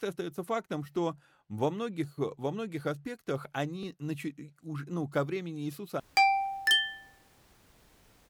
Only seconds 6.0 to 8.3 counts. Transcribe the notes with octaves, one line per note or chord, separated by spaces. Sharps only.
G5
A6 G7